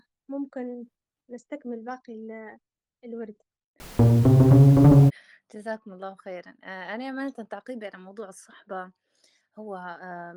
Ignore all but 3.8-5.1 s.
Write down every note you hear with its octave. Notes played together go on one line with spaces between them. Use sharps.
A#2
C3
C3
C#3
C#3
D3
C#3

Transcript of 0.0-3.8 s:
ممكن نستكمل باقي الورد.